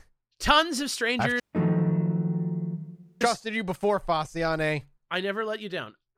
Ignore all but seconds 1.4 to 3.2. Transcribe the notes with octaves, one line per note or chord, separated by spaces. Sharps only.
D#3 F3 F#3 A3 D#4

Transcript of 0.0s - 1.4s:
tons of I've strangers.